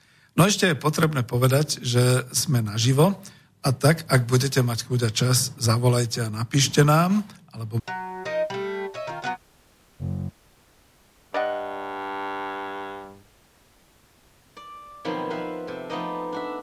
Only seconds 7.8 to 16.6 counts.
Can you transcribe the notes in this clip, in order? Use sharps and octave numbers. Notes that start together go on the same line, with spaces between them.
F#3
F3 D#4 A#4 D#5
G3 A3
C#5 D#5 E5
D#3 F4
F#3 G#3 B3 F4
F#1
G2 D5 D#5 F#5
D5
B2 D#3 F3 F#3 B3 C4
F3 F4 B4 E5 F5
C3 A4
F3 A3 B3 D#4 D5 D#5
D4 F#4 E5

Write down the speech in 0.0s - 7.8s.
No ešte je potrebné povedať, že sme naživo a tak, ak budete mať chuť a čas, zavolajte a napíšte nám, alebo